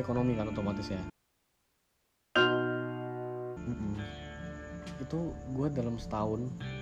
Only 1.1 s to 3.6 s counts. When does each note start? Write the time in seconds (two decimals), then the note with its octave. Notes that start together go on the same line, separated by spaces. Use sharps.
2.36 B2 D#4 C6 F6 G6 F7